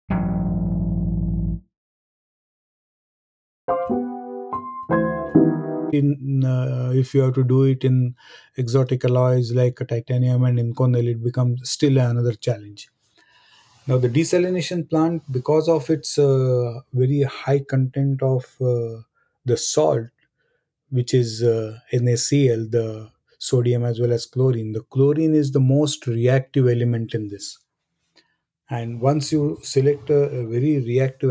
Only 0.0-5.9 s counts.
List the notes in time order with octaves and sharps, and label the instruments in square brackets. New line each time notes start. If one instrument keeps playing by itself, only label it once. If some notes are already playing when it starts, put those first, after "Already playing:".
[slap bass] A1 G2 F#3
[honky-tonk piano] C5 F5 C6 D6
B3 G4 F#5
C6
D2 E3 C5 C6 G#6
D#3 E3 G3 B3 D#4 E4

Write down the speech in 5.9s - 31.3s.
in uh, if you have to do it in exotic alloys like titanium and inconel it becomes still another challenge. Now the desalination plant because of its uh, very high content of uh, the salt which is uh, NaCl, the sodium as well as chlorine. The chlorine is the most reactive element in this. And once you select a, a very reactive,